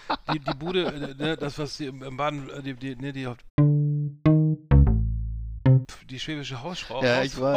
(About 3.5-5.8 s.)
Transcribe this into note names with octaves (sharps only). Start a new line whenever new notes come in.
D3
D#3
C#2
A1
C3